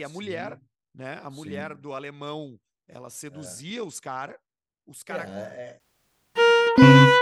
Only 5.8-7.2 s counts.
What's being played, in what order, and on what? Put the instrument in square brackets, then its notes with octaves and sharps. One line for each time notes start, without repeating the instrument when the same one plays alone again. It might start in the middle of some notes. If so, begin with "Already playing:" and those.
[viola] A#4
[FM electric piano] C#3 C4 [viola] B4